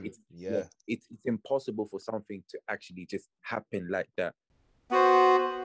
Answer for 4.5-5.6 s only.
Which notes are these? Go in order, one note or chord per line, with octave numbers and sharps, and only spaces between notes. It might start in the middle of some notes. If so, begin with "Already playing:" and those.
B3 F#4 C5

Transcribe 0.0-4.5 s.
it, it's yeah. it's it's impossible for something to actually just happen like that.